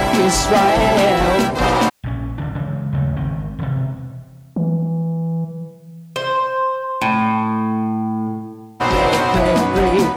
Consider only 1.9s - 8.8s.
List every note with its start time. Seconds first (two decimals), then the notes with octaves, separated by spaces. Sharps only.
2.04 A#1 A#2 C#4
2.38 G#1 D2 D3 D4
2.55 C#3 E3 G#3
2.93 D#2 C#3 G#3 A3
3.16 G#1 D#3 C4
3.59 E1 C3
4.56 E3
6.16 C5
7.02 A2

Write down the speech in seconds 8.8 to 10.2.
เพลงรี